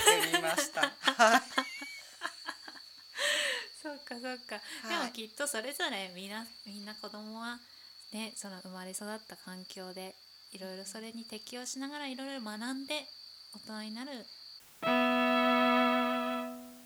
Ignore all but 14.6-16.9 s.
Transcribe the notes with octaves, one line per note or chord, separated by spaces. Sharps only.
B3 E5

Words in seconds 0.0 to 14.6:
てみました。そうかそうか、でもきっとそれぞれみんなみんな子供はねその生まれ育った環境でいろいろそれに適応しながらいろいろ学んで大人になる